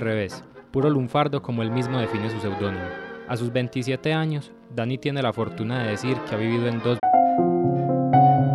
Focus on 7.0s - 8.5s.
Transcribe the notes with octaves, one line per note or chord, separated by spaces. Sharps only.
F#5
C4 F5
F3
C#3
C4
C#3 F#5
C#3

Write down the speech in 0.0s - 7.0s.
revés, puro lunfardo como él mismo define su seudónimo. A sus 27 años, Dani tiene la fortuna de decir que ha vivido en dos